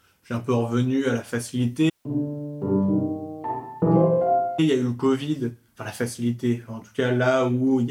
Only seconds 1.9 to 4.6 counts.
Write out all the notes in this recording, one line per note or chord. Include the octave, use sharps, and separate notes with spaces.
D3
G2
D#3
A5
E3
C5
F5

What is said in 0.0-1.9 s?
J'ai un peu revenu à la facilité.